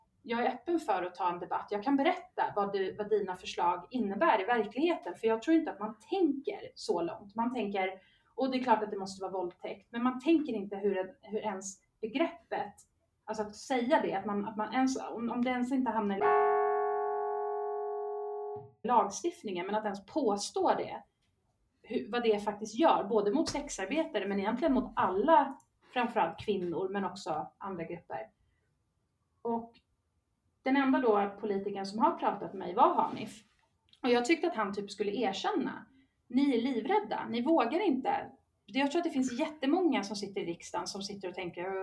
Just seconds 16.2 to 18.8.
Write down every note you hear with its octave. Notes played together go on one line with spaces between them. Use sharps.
G#4 F5 F#5 G#5 A5 C#6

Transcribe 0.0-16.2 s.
jag är öppen för att ta en debatt. Jag kan berätta vad, du, vad dina förslag innebär i verkligheten, för jag tror inte att man tänker så långt. Man tänker, och det är klart att det måste vara våldtäkt, men man tänker inte hur, hur ens begreppet, alltså att säga det, att man, att man ens, om det ens inte hamnar i